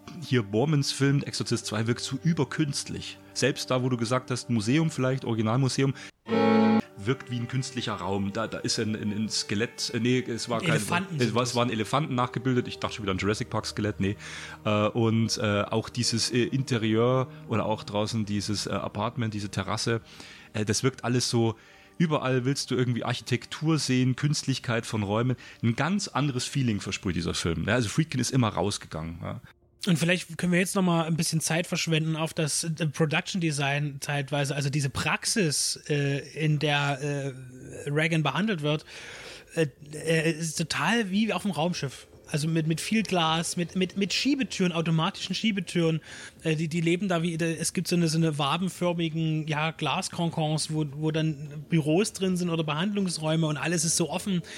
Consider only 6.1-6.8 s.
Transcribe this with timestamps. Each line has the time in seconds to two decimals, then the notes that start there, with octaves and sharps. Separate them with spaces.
6.26 A2 F3 A3 C#4 A#4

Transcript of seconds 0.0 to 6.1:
hier Bormans Film Exorcist 2 wirkt so überkünstlich. Selbst da, wo du gesagt hast, Museum vielleicht, Originalmuseum,